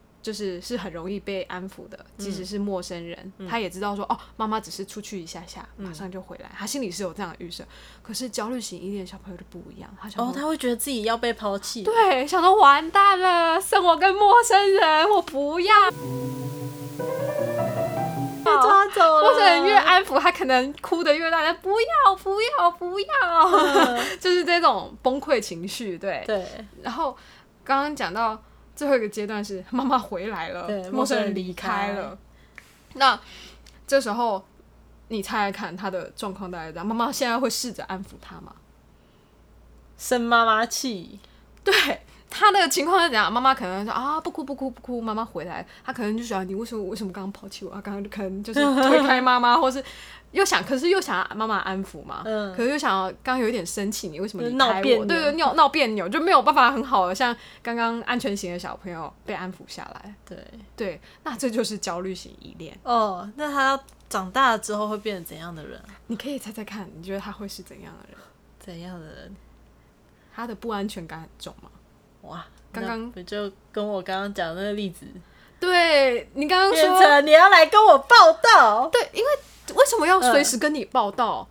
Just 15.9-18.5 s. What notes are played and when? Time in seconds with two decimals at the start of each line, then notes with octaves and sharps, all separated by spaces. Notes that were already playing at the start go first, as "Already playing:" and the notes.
Already playing: D2 B4
16.02 C3
16.21 D3
16.41 D3
16.60 D3
16.80 D3
16.99 D#3 B4
17.09 C5
17.18 D#3 C#5
17.28 D5
17.38 A#2 C#5
17.48 D5
17.58 C2 E5
17.68 D#5
17.77 D2 E5
17.97 E3 G5
18.16 C#3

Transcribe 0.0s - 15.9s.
就是是很容易被安抚的，即使是陌生人，他也知道说哦，妈妈只是出去一下下，马上就回来，他心里是有这样的预设。可是焦虑型依恋小朋友就不一样，他想哦，他会觉得自己要被抛弃，对，想说完蛋了，剩我跟陌生人，我不要。